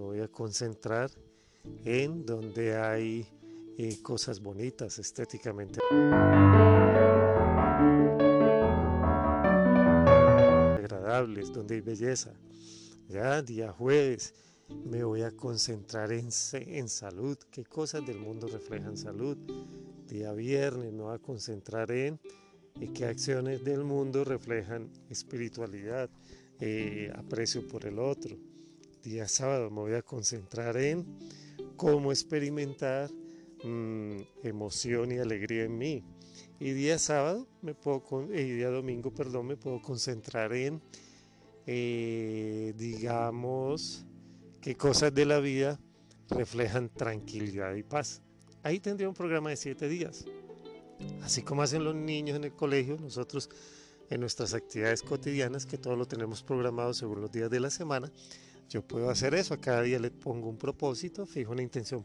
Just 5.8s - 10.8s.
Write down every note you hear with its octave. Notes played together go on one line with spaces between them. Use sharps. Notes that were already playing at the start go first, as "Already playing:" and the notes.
Already playing: B4
D3
G1
G2
A3
G1
A3 C#5
A3
E1
D2
D3
A3
D3 C#5
A3
E1
E1
D2
D2
F#3 D5
B3
D5
E2
B2 C#5
B2
C#5
E2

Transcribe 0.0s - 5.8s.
voy a concentrar en donde hay eh, cosas bonitas, estéticamente